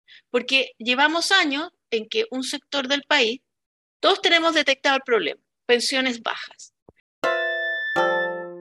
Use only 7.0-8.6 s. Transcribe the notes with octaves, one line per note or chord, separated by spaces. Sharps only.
F4 B4 C5 E5 A6
F3 G3 A4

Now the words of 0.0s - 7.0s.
Porque llevamos años en que un sector del país, todos tenemos detectado el problema, pensiones bajas.